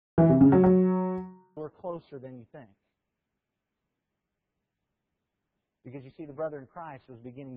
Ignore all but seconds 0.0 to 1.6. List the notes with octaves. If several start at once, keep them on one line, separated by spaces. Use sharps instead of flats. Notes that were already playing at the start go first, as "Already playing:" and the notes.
E3
C3
C#3
F#3
F#3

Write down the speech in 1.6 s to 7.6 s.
we're closer than you think. Because you see, the brother in Christ was beginning